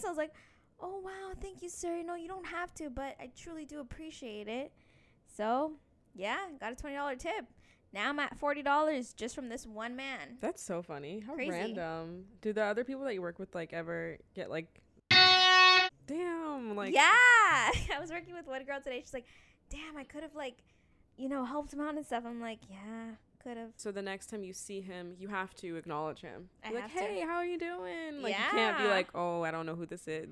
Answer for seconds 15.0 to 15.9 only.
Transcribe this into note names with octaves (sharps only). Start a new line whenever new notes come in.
F#4